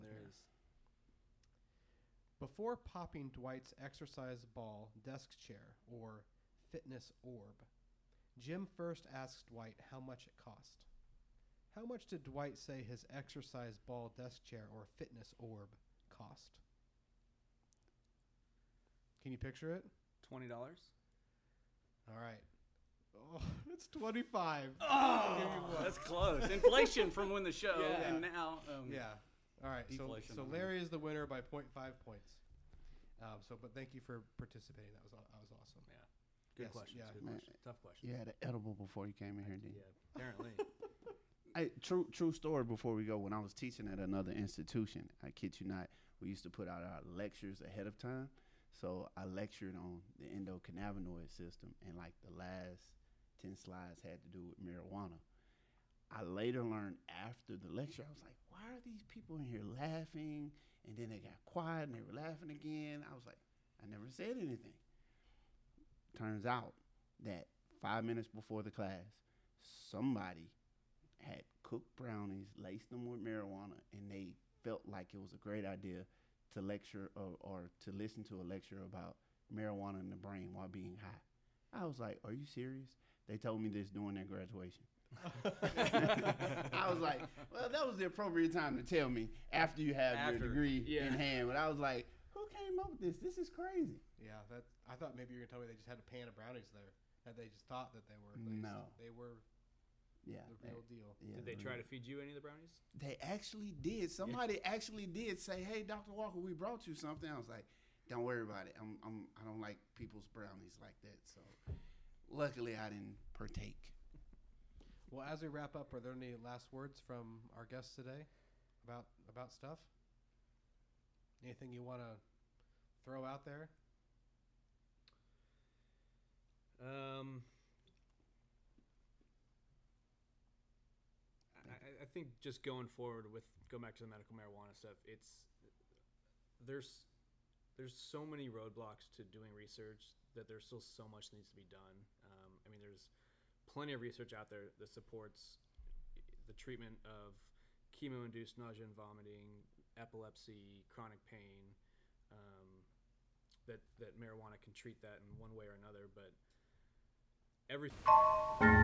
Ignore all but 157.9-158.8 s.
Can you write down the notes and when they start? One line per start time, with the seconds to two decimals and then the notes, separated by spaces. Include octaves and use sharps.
158.06 D#5 A5 C6 C#6
158.61 D#2 G#2 A3 F6 A6 A#6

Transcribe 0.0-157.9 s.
There here. is. Before popping Dwight's exercise ball desk chair or fitness orb, Jim first asked Dwight how much it cost. How much did Dwight say his exercise ball desk chair or fitness orb cost? Can you picture it? Twenty dollars. All right. Oh, it's 25. Oh, that's close. Inflation from when the show Yeah. and now. Um, Yeah. All right. So, Deflation so Larry is the winner by 0.5 points. Um, so, but thank you for participating. That was aw- that was awesome. Yeah. Good Yes, questions. yeah. Good Man. question. Tough question. You had an edible before you came in here, didn't you? Yeah. Apparently. Hey, true true story. Before we go, when I was teaching at another institution, I kid you not, we used to put out our lectures ahead of time. So I lectured on the endocannabinoid system, and like the last ten slides had to do with marijuana. I later learned after the lecture, I was like, why are these people in here laughing? And then they got quiet and they were laughing again. I was like, I never said anything. Turns out that five minutes before the class, somebody had cooked brownies, laced them with marijuana, and they felt like it was a great idea to lecture or, or to listen to a lecture about marijuana in the brain while being high. I was like, "Are you serious?" They told me this during their graduation. I was like, "Well, that was the appropriate time to tell me after you have After, your degree yeah. in hand." But I was like, "Who came up with this? This is crazy." Yeah, that I thought maybe you were gonna tell me they just had a pan of brownies there. That they just thought that they were. laced. No. they were Yeah, the they- real deal. yeah, Did they the try to feed you any of the brownies? They actually did. Somebody actually did say, "Hey, Doctor Walker, we brought you something." I was like, "Don't worry about it. I'm, I'm I don't like people's brownies like that." So, luckily, I didn't partake. Well, as we wrap up, are there any last words from our guests today about about stuff? Anything you want to throw out there? Um, I, I think just going forward with going back to the medical marijuana stuff, it's there's there's so many roadblocks to doing research that there's still so much needs to be done. Um, I mean, there's plenty of research out there that supports the treatment of chemo-induced nausea and vomiting, epilepsy, chronic pain. Um, that that marijuana can treat that in one way or another, but every